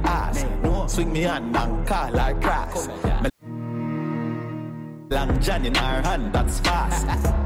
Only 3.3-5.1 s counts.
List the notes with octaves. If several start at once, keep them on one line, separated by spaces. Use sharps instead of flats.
A#2 D#3 D#4